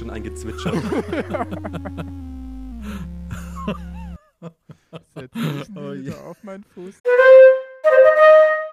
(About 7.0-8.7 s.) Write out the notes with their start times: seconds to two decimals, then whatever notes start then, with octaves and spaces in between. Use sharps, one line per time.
7.06 B4
7.17 C5
7.84 D#5
7.91 C5
8.04 D#5
8.16 D#5